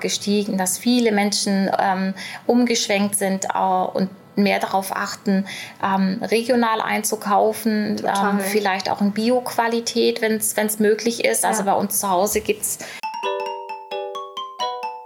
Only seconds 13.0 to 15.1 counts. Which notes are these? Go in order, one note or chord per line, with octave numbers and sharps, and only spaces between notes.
A5
A#5
G4 B4 D5 B5
A5
A#5
A5
G4 B4 D5 G#5
C#6
C6
B4 D#5 F#5 B5
A5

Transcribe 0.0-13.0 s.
gestiegen, dass viele Menschen ähm, umgeschwenkt sind äh, und mehr darauf achten, ähm, regional einzukaufen, ähm, vielleicht auch in Bio-Qualität, wenn es möglich ist. Also ja. bei uns zu Hause gibt es